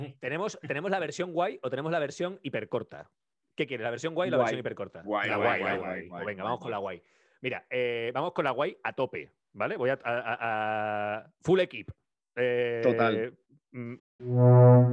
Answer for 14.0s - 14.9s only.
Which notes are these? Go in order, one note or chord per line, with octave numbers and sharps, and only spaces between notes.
B2